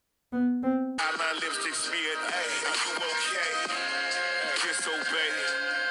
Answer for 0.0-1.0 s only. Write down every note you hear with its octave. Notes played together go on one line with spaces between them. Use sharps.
B3
C4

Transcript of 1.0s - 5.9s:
Eyeliner lipstick smeared. Hey, are you okay? Disobey